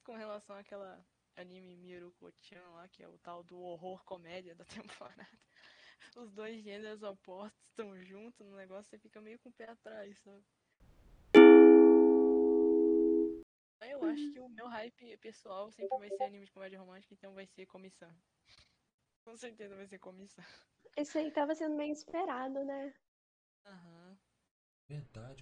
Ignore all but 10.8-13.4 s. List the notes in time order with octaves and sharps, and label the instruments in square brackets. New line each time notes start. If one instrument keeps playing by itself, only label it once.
[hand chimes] C4 E4 G#4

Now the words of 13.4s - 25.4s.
Mas Eu acho que o meu hype pessoal sempre vai ser anime de comédia romântica, então vai ser comissão. Com certeza vai ser comissão. Esse aí tava sendo meio esperado, né? Aham. Verdade,